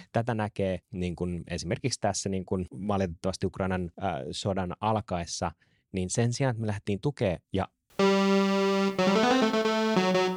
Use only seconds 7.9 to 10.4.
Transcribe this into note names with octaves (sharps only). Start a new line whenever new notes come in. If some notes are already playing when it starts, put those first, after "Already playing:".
G3
F#3
G3
A3
B3
C4
A3
A3
A3
F#3
F#3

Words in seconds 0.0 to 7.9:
Tätä näkee niin kun, esimerkiksi tässä niin kun, valitettavasti Ukrainan äh, sodan alkaessa, niin sen sijaan, että me lähdettiin tukea ja